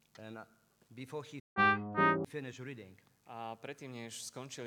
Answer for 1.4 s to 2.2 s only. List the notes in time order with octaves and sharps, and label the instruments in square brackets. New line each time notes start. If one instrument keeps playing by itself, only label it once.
[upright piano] G#2 [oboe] G4
[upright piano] E3 G3 C#4 G4 [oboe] D#4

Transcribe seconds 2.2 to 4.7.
finished reading, A predtým, než skončil